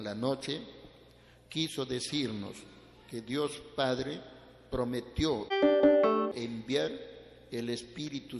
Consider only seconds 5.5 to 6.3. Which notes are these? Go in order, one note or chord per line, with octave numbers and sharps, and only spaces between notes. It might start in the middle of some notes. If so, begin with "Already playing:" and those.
Already playing: G4
D4
D4
A3